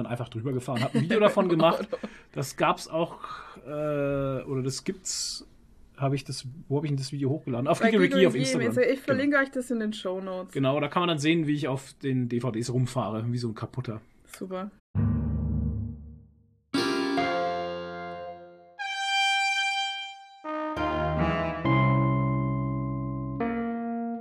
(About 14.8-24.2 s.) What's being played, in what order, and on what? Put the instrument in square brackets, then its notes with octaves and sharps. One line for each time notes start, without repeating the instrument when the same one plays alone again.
[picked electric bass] G#1 D2 G#2 A#3
[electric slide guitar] C#4 F4 [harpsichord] E4 G4 A#4
[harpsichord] F2 [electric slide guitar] C5 F5
[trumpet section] G5
[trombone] D#4
[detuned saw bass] D#2 [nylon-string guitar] D#4 F5 G5 [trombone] F4
[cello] E3 [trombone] G#3
[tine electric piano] C2 C#4 E4 C6
A#3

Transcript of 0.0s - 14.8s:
dann einfach drüber gefahren, habe ein Video davon gemacht. Das gab's auch äh, oder das gibt's habe ich das wo habe ich denn das Video hochgeladen? Auf Geeky Google auf. Instagram. Also ich verlinke euch das in den Show Notes. Genau, da kann man dann sehen, wie ich auf den DVDs rumfahre, wie so ein kaputter. Super.